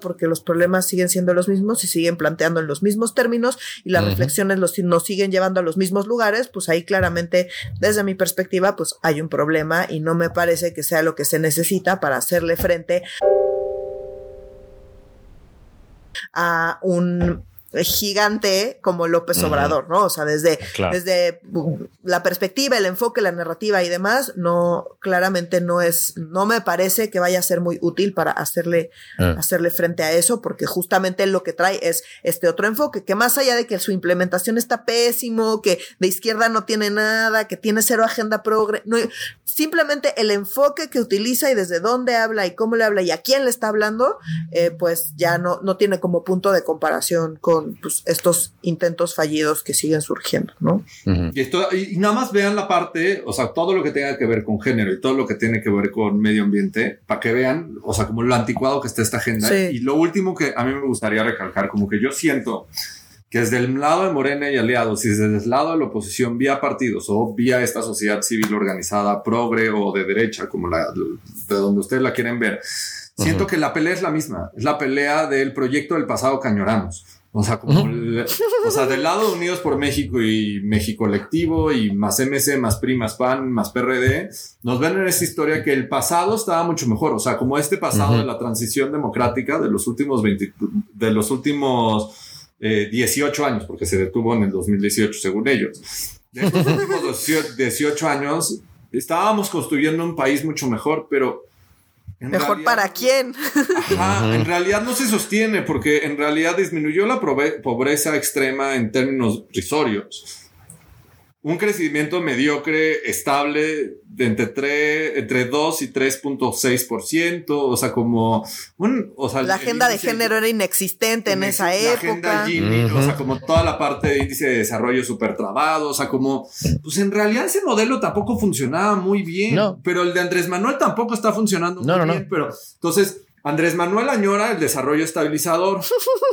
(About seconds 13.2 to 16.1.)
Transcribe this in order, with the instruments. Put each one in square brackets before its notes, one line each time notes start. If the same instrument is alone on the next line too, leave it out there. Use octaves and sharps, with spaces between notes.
[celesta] G4 G#4 C5 D5 G5